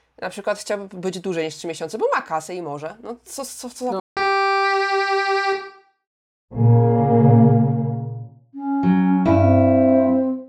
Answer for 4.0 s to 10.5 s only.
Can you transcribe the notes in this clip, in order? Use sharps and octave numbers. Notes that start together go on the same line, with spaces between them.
G4
A#2 C#3 A#3
C#4
F#3
G2 E4
C4